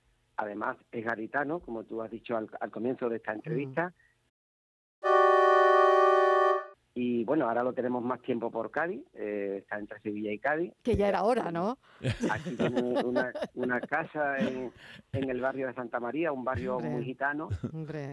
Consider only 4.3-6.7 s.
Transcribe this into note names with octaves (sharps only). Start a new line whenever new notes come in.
F#4 G4 D5 D#5